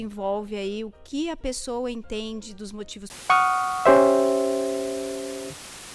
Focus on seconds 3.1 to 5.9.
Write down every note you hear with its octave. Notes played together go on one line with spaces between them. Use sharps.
F#5 C#6 D#6 F6
C#4 G4 C5 E5